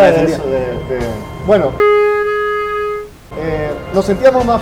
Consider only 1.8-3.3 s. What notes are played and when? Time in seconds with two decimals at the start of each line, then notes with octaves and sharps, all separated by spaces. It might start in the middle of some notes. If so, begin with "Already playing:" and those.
Already playing: G#4
2.24 G#4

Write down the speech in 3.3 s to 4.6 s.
eh, nos sentíamos más